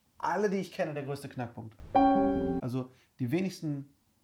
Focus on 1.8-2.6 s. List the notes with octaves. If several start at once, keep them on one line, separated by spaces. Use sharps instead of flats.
C#4 G5
G3
F2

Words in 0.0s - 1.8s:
alle, die ich kenne, der größte Knackpunkt.